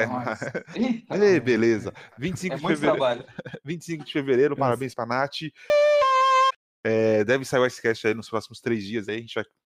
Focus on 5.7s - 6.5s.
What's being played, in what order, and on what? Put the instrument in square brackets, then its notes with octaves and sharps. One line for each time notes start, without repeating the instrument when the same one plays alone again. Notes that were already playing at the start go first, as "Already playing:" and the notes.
Already playing: [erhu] D5
C5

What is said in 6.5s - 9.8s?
É, deve sair o Icecast aí nos próximos três dias aí. A gente vai